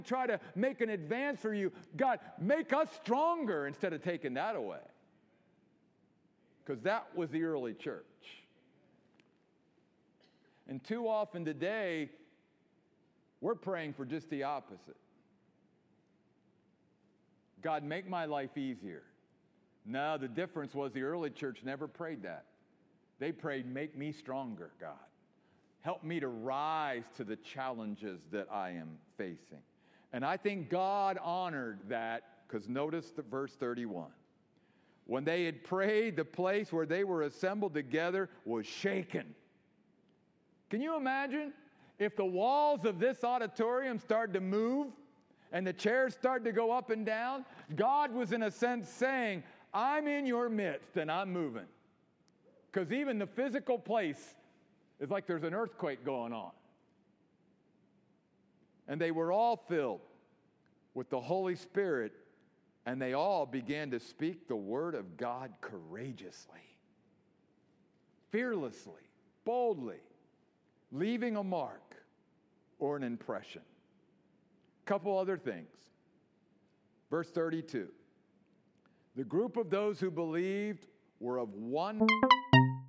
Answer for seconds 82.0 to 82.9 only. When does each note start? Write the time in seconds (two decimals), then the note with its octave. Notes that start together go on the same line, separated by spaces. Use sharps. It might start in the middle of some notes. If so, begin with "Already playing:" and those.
Already playing: A3
82.09 C6
82.23 C4
82.31 B5
82.53 C3 A#5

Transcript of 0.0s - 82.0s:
try to make an advance for you, God, make us stronger instead of taking that away. Because that was the early church. And too often today, we're praying for just the opposite. God, make my life easier. No, the difference was the early church never prayed that. They prayed, Make me stronger, God. Help me to rise to the challenges that I am facing. And I think God honored that because notice the verse 31. When they had prayed, the place where they were assembled together was shaken. Can you imagine if the walls of this auditorium started to move and the chairs started to go up and down, God was, in a sense, saying, I'm in your midst and I'm moving. Because even the physical place is like there's an earthquake going on. And they were all filled with the Holy Spirit, and they all began to speak the word of God courageously, fearlessly, boldly, leaving a mark or an impression. Couple other things. Verse 32 The group of those who believed were of one